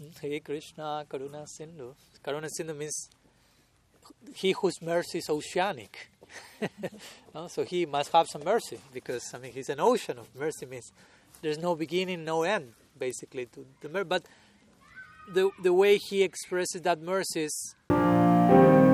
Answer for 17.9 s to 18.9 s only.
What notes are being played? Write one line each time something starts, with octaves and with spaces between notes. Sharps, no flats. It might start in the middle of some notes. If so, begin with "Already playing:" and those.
Already playing: A#2 F3 A#3 D4
D#3 G3 C4 D#4 G4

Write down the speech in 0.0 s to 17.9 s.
Hey Krishna, Karuna Sindhu. Karuna Sindhu means he whose mercy is oceanic. No? So he must have some mercy because I mean he's an ocean of mercy means there's no beginning, no end, basically to the mer- but the the way he expresses that mercy is